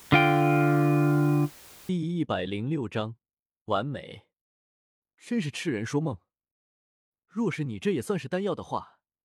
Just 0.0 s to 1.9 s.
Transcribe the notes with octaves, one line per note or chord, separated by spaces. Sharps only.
D3 F4 G5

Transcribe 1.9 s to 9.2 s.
第一百零六章完美，真是痴人说梦。若是你这也算是丹药的话，